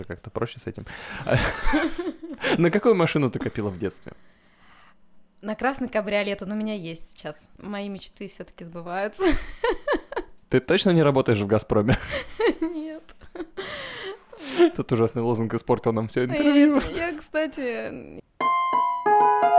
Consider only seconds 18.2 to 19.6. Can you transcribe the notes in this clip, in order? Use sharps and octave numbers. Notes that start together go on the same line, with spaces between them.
C6
B5
G#4
B4
F5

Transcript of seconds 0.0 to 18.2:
как-то проще с этим. На какую машину ты копила в детстве? На красный кабриолет он у меня есть сейчас. Мои мечты все-таки сбываются. Ты точно не работаешь в «Газпроме»? Нет. Этот ужасный лозунг испортил нам все интервью. И Я, кстати,